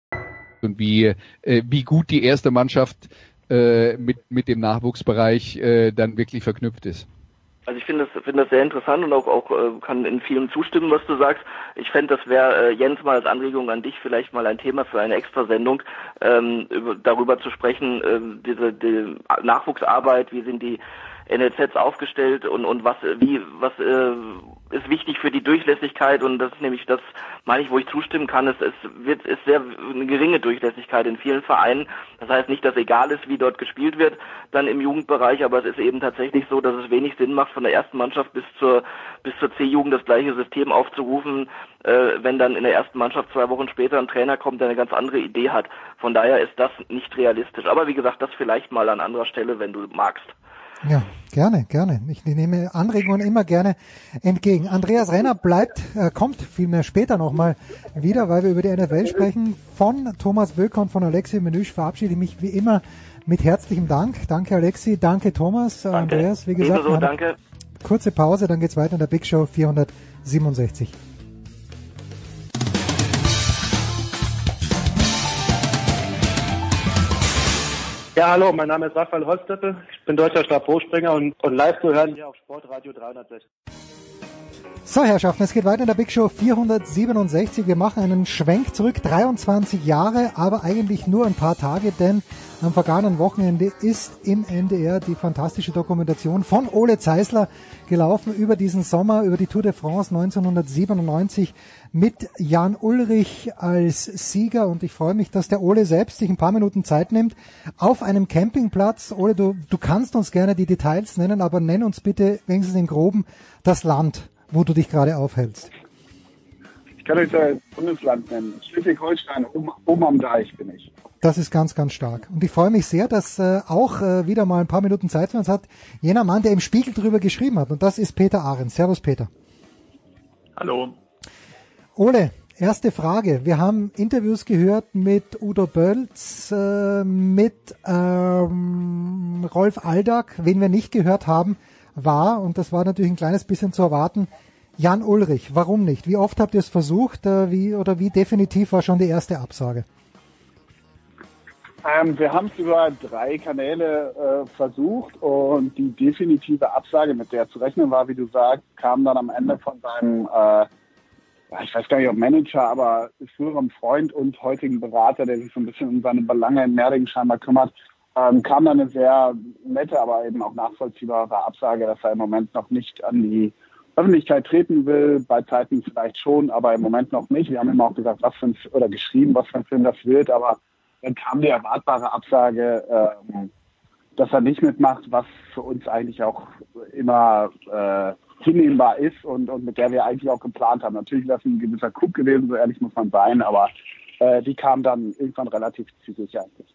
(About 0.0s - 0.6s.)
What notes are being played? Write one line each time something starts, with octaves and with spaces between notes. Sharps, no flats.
B6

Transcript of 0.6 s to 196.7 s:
und wie, äh, wie gut die erste Mannschaft äh, mit, mit dem Nachwuchsbereich äh, dann wirklich verknüpft ist. Also ich finde das, finde das sehr interessant und auch, auch äh, kann in vielem zustimmen, was du sagst. Ich fände, das wäre äh, Jens mal als Anregung an dich vielleicht mal ein Thema für eine Extrasendung, ähm, über, darüber zu sprechen, äh, diese die Nachwuchsarbeit, wie sind die NLZs aufgestellt und und was wie was äh, ist wichtig für die Durchlässigkeit und das ist nämlich das, meine ich, wo ich zustimmen kann. Es, es wird ist sehr eine geringe Durchlässigkeit in vielen Vereinen. Das heißt nicht, dass egal ist, wie dort gespielt wird, dann im Jugendbereich, aber es ist eben tatsächlich so, dass es wenig Sinn macht, von der ersten Mannschaft bis zur bis zur C-Jugend das gleiche System aufzurufen, äh, wenn dann in der ersten Mannschaft zwei Wochen später ein Trainer kommt, der eine ganz andere Idee hat. Von daher ist das nicht realistisch. Aber wie gesagt, das vielleicht mal an anderer Stelle, wenn du magst. Ja, gerne, gerne. Ich nehme Anregungen immer gerne entgegen. Andreas Renner bleibt, äh, kommt vielmehr später nochmal wieder, weil wir über die NFL sprechen. Von Thomas Wölker und von Alexi Menüsch verabschiede ich mich wie immer mit herzlichem Dank. Danke Alexi, danke Thomas, danke. Andreas. Wie gesagt, Ebenso, danke. kurze Pause, dann geht's weiter in der Big Show 467. Ja, hallo, mein Name ist Raphael Holzdeppel. Ich bin deutscher Stabhochspringer und, und live zu hören hier auf Sportradio 360. So, Herrschaften, es geht weiter in der Big Show 467. Wir machen einen Schwenk zurück, 23 Jahre, aber eigentlich nur ein paar Tage, denn am vergangenen Wochenende ist im NDR die fantastische Dokumentation von Ole Zeisler gelaufen über diesen Sommer, über die Tour de France 1997 mit Jan Ulrich als Sieger und ich freue mich, dass der Ole selbst sich ein paar Minuten Zeit nimmt auf einem Campingplatz. Ole, du, du kannst uns gerne die Details nennen, aber nenn uns bitte wenigstens im Groben das Land, wo du dich gerade aufhältst. Ich kann euch das Bundesland nennen. Schleswig-Holstein, oben, oben am Deich bin ich. Das ist ganz, ganz stark. Und ich freue mich sehr, dass äh, auch äh, wieder mal ein paar Minuten Zeit für uns hat jener Mann, der im Spiegel drüber geschrieben hat. Und das ist Peter Ahrens. Servus, Peter. Hallo. Ole, erste Frage. Wir haben Interviews gehört mit Udo Bölz, äh, mit ähm, Rolf Aldag. Wen wir nicht gehört haben, war, und das war natürlich ein kleines bisschen zu erwarten, Jan Ulrich. Warum nicht? Wie oft habt ihr es versucht? Äh, wie oder wie definitiv war schon die erste Absage? Ähm, wir haben es über drei Kanäle äh, versucht und die definitive Absage, mit der zu rechnen war, wie du sagst, kam dann am Ende von seinem, äh, ich weiß gar nicht ob Manager, aber früherem Freund und heutigen Berater, der sich so ein bisschen um seine Belange in Merding scheinbar kümmert, ähm, kam dann eine sehr nette, aber eben auch nachvollziehbare Absage, dass er im Moment noch nicht an die Öffentlichkeit treten will, bei Zeiten vielleicht schon, aber im Moment noch nicht. Wir haben immer auch gesagt, was für ein, oder geschrieben, was für ein Film das wird, aber dann kam die erwartbare Absage, ähm, dass er nicht mitmacht, was für uns eigentlich auch immer äh, hinnehmbar ist und, und mit der wir eigentlich auch geplant haben. Natürlich wäre es ein gewisser Coup gewesen, so ehrlich muss man sein, aber äh, die kam dann irgendwann relativ zügig eigentlich.